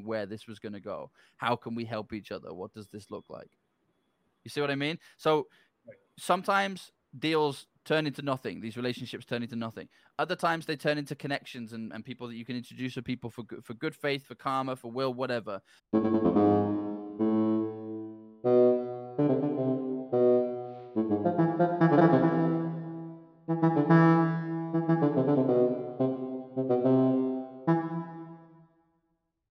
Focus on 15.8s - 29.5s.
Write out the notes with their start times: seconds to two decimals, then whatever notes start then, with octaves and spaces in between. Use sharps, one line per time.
15.93 A2
16.03 A2
16.13 A2
16.24 F2
16.35 G#2
17.19 A2
18.45 B2
19.18 D3
19.29 C3
19.42 D3
19.57 C3
20.13 B2
20.96 A2
21.10 G#2
21.25 F3
21.38 E3
21.59 F3
21.80 E3
21.91 D3
21.97 F3
22.01 E3
22.12 C3
22.22 E3
23.48 E3
23.62 E3
23.76 D3
23.89 E3
24.74 E3
24.88 E3
25.01 D3
25.16 C3
25.27 D3
25.37 C3
25.48 B2
26.00 C3
26.56 C3
26.69 B2
26.84 C3
27.67 E3